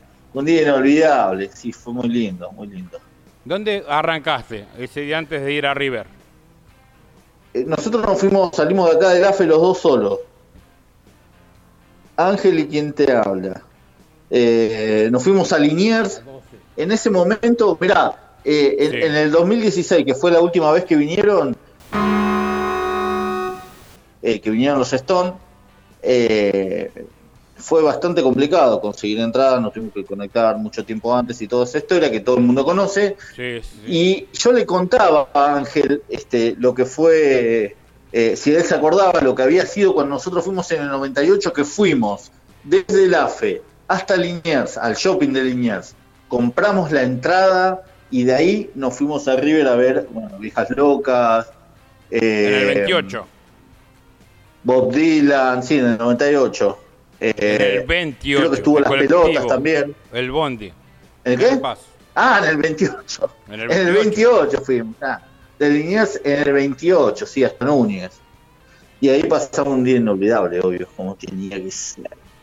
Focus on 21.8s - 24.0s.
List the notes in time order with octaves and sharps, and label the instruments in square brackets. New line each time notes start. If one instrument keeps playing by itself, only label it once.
[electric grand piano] D2 G#3 C6 [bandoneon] F#4 D#6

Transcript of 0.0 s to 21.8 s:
un día inolvidable. Sí, fue muy lindo, muy lindo. ¿Dónde arrancaste ese día antes de ir a River? Eh, nosotros nos fuimos, salimos de acá de AFE los dos solos. Ángel y quien te habla. Eh, nos fuimos a Liniers. En ese momento, mirá, eh, en, el 2016, que fue la última vez que vinieron,